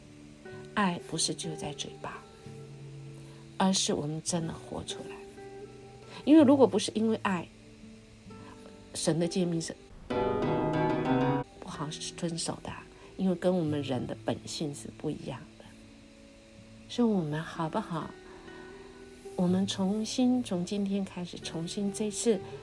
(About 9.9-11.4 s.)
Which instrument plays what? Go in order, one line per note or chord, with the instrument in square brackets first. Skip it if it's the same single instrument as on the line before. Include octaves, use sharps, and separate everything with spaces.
[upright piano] G2 [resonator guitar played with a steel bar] B2
[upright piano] G#3
[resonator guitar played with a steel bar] B2 [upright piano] D#3
[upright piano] D#3
[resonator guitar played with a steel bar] B2 [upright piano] D#3
[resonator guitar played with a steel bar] B2 [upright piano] D#3
[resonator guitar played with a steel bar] C3 [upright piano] B3
[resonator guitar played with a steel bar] C#3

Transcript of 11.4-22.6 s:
不好遵守的，因为跟我们人的本性是不一样的。所以，我们好不好？我们重新从今天开始，重新这次。